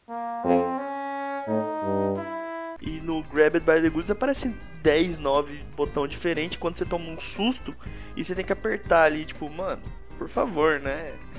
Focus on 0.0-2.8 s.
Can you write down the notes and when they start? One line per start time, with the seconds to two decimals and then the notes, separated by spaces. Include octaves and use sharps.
0.09 A#3
0.44 F2 C4
0.78 C#4
1.48 A2 D#4
1.83 G2
2.17 E4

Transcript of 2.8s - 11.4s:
E no Grabbed by the Goose aparecem 10, 9 botão diferente quando você toma um susto e você tem que apertar ali, tipo, mano, por favor, né?